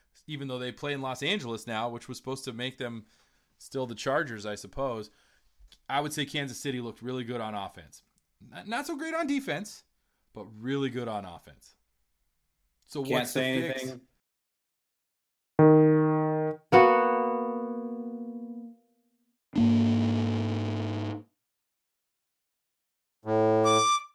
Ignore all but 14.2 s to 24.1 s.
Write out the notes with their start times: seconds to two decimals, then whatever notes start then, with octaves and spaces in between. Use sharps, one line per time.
15.59 D#3
16.72 A#3 B3 F#4
19.56 G#2 A#3 D4
23.25 A2
23.64 D6